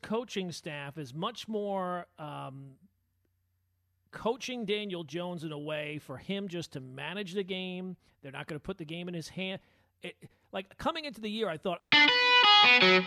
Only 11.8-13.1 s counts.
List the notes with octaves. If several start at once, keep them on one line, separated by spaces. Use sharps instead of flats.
D4
B4
G#4
B3
F#3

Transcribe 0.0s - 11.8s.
coaching staff is much more um, coaching Daniel Jones in a way for him just to manage the game. They're not going to put the game in his hand. It, like coming into the year, I thought,